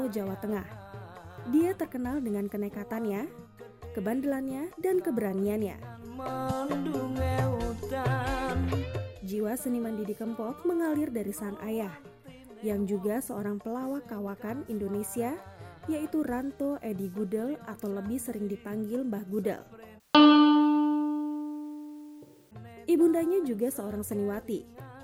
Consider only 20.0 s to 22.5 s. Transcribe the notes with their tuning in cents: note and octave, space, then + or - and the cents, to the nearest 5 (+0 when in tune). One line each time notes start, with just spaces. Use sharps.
D4 +25